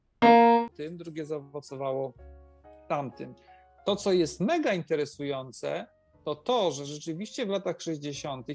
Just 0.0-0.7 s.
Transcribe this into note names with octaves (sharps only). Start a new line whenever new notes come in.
A#3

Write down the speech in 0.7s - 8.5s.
tym, drugie zaowocowało tamtym. To, co jest mega interesujące, to to, że rzeczywiście w latach 60.